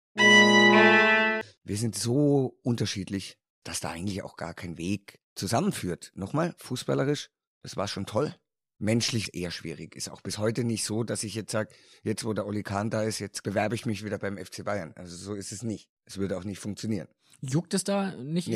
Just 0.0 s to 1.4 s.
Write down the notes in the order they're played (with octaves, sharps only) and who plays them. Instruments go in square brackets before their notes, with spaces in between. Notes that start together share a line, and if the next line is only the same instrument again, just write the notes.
[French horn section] A#2 G#3 F4 [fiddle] B5
[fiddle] A3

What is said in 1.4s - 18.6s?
wir sind so unterschiedlich, dass da eigentlich auch gar kein Weg zusammenführt. Nochmal, fußballerisch, das war schon toll. Menschlich eher schwierig. Ist auch bis heute nicht so, dass ich jetzt sage, jetzt wo der Oli Kahn da ist, jetzt bewerbe ich mich wieder beim FC Bayern. Also so ist es nicht. Es würde auch nicht funktionieren. Juckt es da nicht Nee.